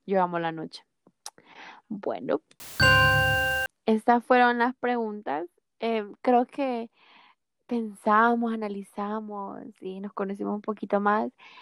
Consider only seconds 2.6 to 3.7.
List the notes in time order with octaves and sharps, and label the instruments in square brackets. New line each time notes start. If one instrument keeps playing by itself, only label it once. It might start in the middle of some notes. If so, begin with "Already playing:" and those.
[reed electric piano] D2 G#2 C#3 [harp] C5 G5 F#6 [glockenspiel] G6 F7